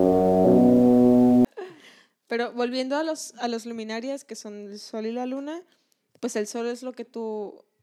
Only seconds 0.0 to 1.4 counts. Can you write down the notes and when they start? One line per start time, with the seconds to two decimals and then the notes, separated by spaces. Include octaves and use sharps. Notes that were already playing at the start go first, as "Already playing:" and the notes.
Already playing: F#2
0.46 B2